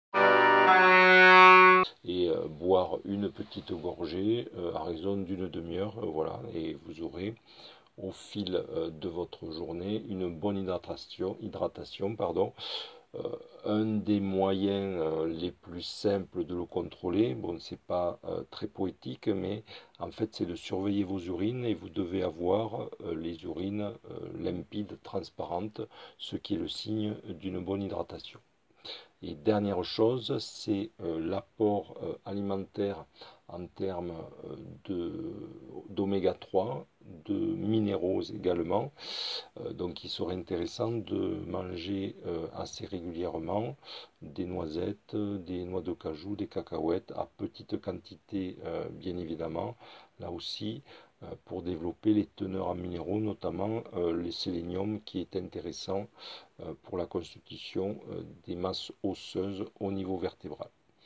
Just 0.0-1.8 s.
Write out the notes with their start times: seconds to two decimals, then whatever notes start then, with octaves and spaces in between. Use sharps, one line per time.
0.14 G2 B2 G3 D5 A#5
0.66 F#3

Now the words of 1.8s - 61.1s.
et boire une petite gorgée à raison d'une demi-heure. voilà, et vous aurez au fil euh, de votre journée une bonne hydratation, hydratation pardon. Euh, un des moyens euh, les plus simples de le contrôler, bon c'est pas très poétique, mais en fait c'est de surveiller vos urines et vous devez avoir les urines limpides, transparentes, ce qui est le signe d'une bonne hydratation. Et dernière chose, c'est l'apport alimentaire en termes d'oméga 3 de minéraux également. Euh, donc il serait intéressant de manger euh, assez régulièrement des noisettes, des noix de cajou, des cacahuètes à petite quantité euh, bien évidemment. Là aussi pour développer les teneurs en minéraux, notamment les sélénium qui est intéressant pour la constitution des masses osseuses au niveau vertébral.